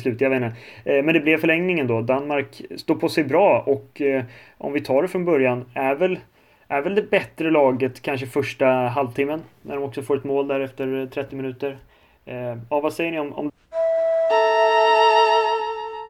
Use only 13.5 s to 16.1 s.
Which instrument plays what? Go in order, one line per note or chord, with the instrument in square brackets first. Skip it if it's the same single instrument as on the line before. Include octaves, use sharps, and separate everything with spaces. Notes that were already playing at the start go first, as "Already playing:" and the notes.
[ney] E5
[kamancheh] A4 A#5